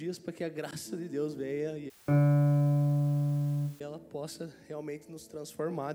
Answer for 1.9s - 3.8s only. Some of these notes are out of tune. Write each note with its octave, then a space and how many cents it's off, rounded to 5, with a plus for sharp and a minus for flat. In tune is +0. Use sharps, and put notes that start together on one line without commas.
D3 -25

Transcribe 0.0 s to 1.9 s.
dias para que a graça de Deus venha e